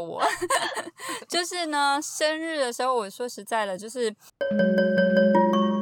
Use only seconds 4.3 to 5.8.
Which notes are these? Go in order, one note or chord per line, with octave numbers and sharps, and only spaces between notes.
C#5
G#3
F#3 C#5
C#5
F#3 C#5
G#3
C#5
G#3
F#3 F4
G#3 C#6